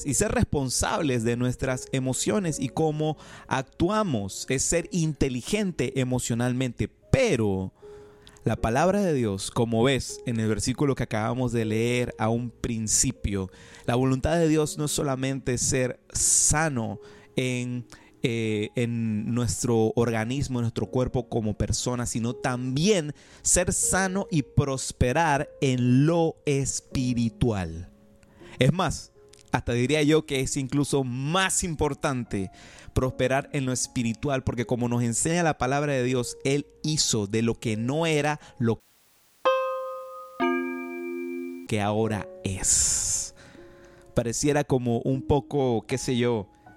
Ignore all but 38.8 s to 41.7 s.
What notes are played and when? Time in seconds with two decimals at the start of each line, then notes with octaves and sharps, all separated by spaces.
39.45 C5 D#6
40.40 C4 F4 D7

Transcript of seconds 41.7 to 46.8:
que ahora es. Pareciera como un poco, qué sé yo,